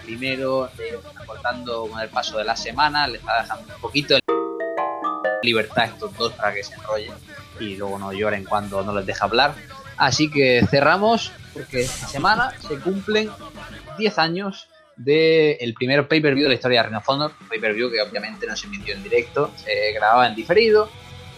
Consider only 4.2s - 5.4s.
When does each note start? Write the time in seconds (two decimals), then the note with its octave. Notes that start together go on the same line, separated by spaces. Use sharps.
4.28 E4 G4 G#4 A#4 F5 D#6
4.60 E5
4.77 D5 F5 F#5 G#5 A5 C6
5.02 D#4 D6 D#6
5.24 C5 D#5 F#5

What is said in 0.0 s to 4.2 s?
primero, eh, cortando con el paso de la semana, le está dejando un poquito de